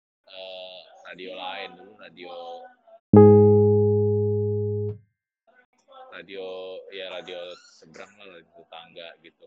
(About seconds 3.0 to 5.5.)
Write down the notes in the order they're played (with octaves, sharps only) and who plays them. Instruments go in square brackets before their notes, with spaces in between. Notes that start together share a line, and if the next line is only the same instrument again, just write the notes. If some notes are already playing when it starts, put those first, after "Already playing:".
[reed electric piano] G#2 G#4